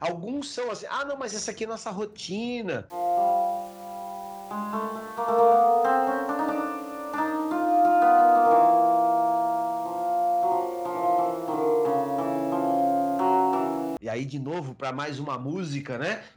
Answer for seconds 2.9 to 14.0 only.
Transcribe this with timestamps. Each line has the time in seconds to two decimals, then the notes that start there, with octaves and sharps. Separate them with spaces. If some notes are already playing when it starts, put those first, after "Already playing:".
Already playing: F3
3.17 G3
4.51 G#3
4.73 A3
4.95 A3
5.17 A#3
5.28 A3
5.38 A#3
5.51 B3
5.84 C4
6.07 C#4
6.29 D4
6.39 D#4
6.48 D4
7.13 D4 D#4
7.51 F4
7.85 F4
8.02 B3
8.18 B3
8.35 A#3
8.45 D#3
8.51 E3
9.85 F3
10.43 F#3
10.51 F3
10.85 F3
10.95 E3
11.03 F3
11.18 E3
11.48 D3 D#3
11.85 C#3
12.18 E3
12.52 F3
13.19 F#3
13.53 E3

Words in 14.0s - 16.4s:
E aí, de novo, para mais uma música, né?